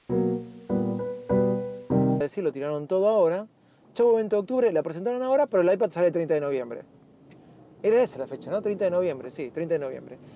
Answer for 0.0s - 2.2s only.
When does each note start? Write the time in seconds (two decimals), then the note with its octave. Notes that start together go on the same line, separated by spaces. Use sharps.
0.09 B2 F#3 A#3
0.69 A#2 G3 B3 B4
0.99 B4
1.29 B2 G3 B3 B4
1.90 C3 D#3 G3